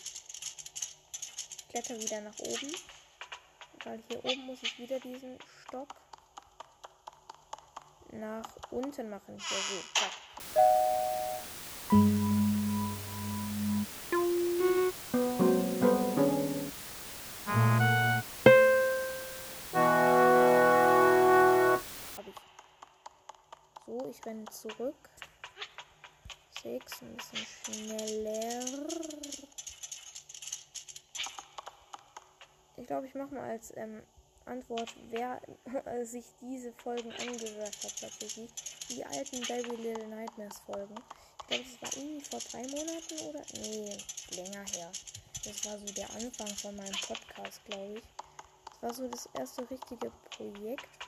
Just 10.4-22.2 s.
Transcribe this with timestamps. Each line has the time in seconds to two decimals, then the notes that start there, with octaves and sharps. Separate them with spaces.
10.56 D#5 F#5
11.90 G2 G#3 B5
14.12 F4
14.59 F#4
15.14 B3
15.39 F#3 G#3 A#3 C4 F#4 C5
15.81 G3 B3 A4 B4 C5
16.16 D#3 C#4 D4 G#4
17.47 A#2 G#3 A3
17.80 F#5
18.46 C5
19.74 B2 E3 F#4